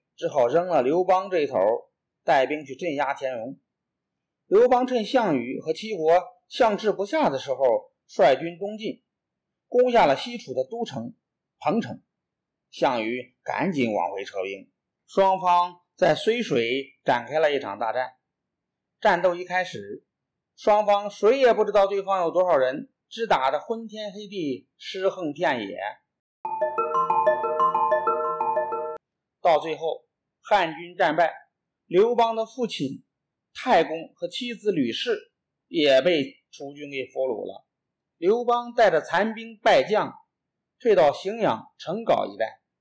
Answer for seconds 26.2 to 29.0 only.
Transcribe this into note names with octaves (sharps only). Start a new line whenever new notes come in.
A5
D#5
A#4
C6
A5
D#5
A#4
C6
A5
D#5
A#4
C6
A5
D#5
A#4